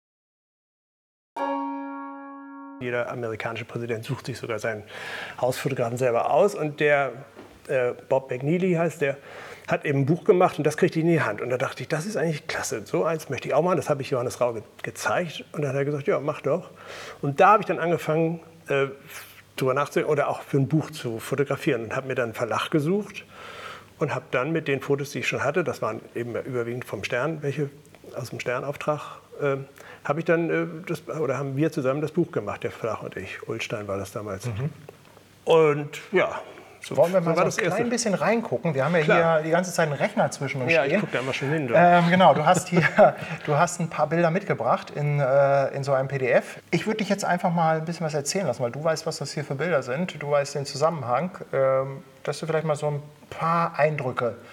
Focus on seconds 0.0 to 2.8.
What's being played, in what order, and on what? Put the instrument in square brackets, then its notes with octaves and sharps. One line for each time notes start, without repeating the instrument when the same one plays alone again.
[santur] C#4 G5 A#5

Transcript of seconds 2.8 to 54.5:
Jeder amerikanische Präsident sucht sich sogar seinen Hausfotografen selber aus. Und der äh, Bob McNeely heißt der, hat eben ein Buch gemacht und das kriegte ich in die Hand. Und da dachte ich, das ist eigentlich klasse. So eins möchte ich auch machen. Das habe ich Johannes Rau ge gezeigt. Und dann hat er gesagt, ja, mach doch. Und da habe ich dann angefangen, äh, drüber nachzudenken oder auch für ein Buch zu fotografieren und habe mir dann einen Verlag gesucht und habe dann mit den Fotos, die ich schon hatte, das waren eben überwiegend vom Stern, welche aus dem Sternauftrag, äh, habe ich dann äh, das, oder haben wir zusammen das Buch gemacht, der Verlag und ich. Ulstein war das damals. Mhm. Und ja, so, Wollen wir mal so, so ein klein bisschen reingucken? Wir haben ja Klar. hier die ganze Zeit einen Rechner zwischen uns ja, stehen. Ja, ich gucke da immer schon hin. Ähm, genau, du hast hier du hast ein paar Bilder mitgebracht in, äh, in so einem PDF. Ich würde dich jetzt einfach mal ein bisschen was erzählen lassen, weil du weißt, was das hier für Bilder sind. Du weißt den Zusammenhang, ähm, dass du vielleicht mal so ein paar Eindrücke